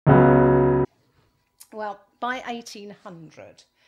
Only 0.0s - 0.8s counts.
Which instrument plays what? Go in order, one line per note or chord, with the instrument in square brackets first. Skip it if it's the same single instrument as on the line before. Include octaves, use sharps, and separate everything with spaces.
[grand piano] C#2 C#3 F#3 B3